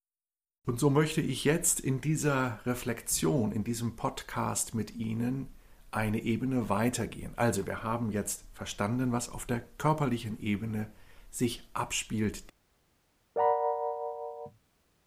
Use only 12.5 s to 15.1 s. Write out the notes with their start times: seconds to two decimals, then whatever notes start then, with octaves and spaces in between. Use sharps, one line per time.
13.36 A#4 D5 F#5 A#5 B5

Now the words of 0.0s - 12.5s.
Und so möchte ich jetzt in dieser Reflexion, in diesem Podcast mit Ihnen eine Ebene weitergehen. Also wir haben jetzt verstanden, was auf der körperlichen Ebene sich abspielt